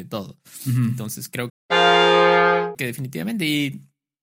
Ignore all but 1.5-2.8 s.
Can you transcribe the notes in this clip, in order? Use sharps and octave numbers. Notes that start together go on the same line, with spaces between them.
F3 G#4 A#4 F5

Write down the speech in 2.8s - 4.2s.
que definitivamente. Y